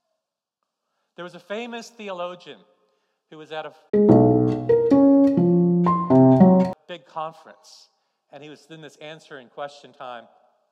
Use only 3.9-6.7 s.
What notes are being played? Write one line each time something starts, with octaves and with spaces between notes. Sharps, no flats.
G#3
B1
A#4
C#4
F3
C6
C3
F#3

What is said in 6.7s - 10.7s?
big conference, and he was in this answering question time.